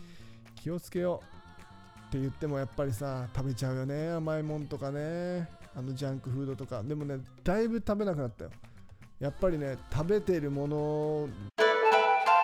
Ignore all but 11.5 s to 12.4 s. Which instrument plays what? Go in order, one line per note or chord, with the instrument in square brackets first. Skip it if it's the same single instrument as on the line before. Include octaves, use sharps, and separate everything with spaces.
[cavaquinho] E4 B4 D5 [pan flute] A4
[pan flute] A5
[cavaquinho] B4 E5 B5 [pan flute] G5
[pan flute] G5
[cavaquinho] C5 F5 [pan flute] A5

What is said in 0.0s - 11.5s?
気をつけようって言ってもやっぱりさ食べちゃうよね甘いもんとかねあのジャンクフードとか。でもねだいぶ食べなくなったよ。やっぱりね食べてるもの